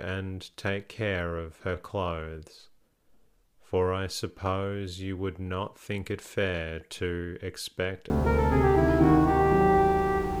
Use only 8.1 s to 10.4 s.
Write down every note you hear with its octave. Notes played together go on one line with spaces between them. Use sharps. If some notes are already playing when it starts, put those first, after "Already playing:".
Already playing: D2 C3
D2 A#4
A4
C3 G#4
G4
D#3 E4
D#3 F#4
D#3 G4
F#3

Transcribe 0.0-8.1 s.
and take care of her clothes. For I suppose you would not think it fair to expect